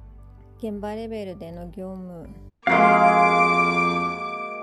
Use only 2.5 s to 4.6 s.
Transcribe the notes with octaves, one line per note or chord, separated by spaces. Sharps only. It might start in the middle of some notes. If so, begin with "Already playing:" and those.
F2 G#3 A#3 F#4 F5 C6 D6